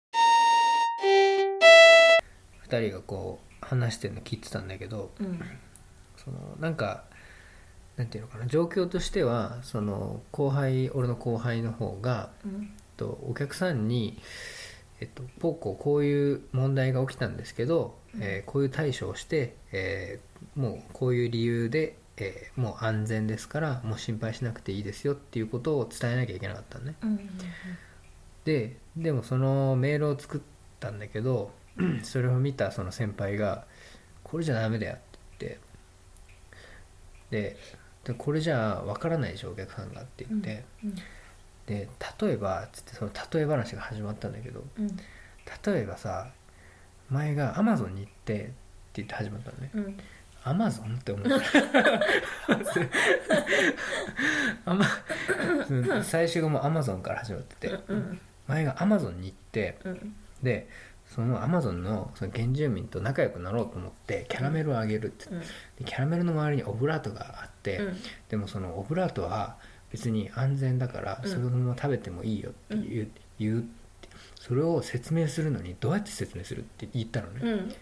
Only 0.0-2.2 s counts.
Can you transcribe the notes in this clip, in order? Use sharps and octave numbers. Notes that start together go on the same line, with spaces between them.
A#5
G4
E5